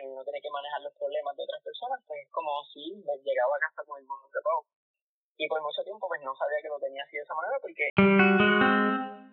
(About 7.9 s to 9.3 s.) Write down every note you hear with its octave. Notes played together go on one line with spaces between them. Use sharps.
G3
F#4
G#3
C4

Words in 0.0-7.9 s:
Y no tiene que manejar los problemas de otras personas, pues es como si me llegaba a casa con el mundo. Y por mucho tiempo pues no sabía que lo tenía así de esa manera porque